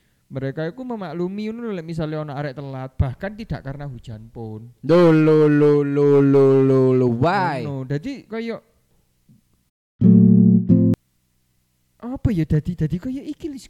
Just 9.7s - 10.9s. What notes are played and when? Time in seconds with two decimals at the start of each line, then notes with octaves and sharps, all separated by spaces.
10.01 A#2 F#3 A3
10.69 A2 F3 C4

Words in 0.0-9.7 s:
mereka itu memaklumi misalnya ono arek telat bahkan tidak karena hujan pun. Lo lo lo lo lo lo lo why? Ngono. Dadi kaya